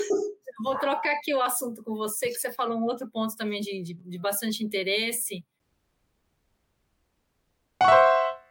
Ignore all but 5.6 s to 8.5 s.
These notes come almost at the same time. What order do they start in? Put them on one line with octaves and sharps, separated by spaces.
F#5 C#6 E5 C5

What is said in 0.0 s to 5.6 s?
Vou trocar aqui o assunto com você, que você falou um outro ponto também de, de, de bastante interesse,